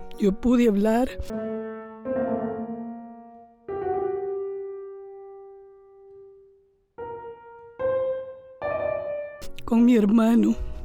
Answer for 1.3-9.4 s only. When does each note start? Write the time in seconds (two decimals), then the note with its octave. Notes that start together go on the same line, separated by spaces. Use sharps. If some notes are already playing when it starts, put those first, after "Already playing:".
Already playing: A3
2.05 C4
2.16 A#3
2.28 A3
2.38 A#3
3.68 G4
3.82 F#4
3.94 G4
6.98 A#4
7.79 C5
8.62 D5
8.71 D#5
8.80 D5